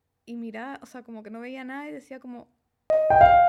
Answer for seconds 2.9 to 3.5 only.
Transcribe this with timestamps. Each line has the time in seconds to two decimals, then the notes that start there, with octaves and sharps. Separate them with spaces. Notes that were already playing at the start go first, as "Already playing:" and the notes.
Already playing: D#5
3.10 G5
3.21 F5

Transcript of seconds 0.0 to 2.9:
y miraba, o sea, como que no veía nada y decía como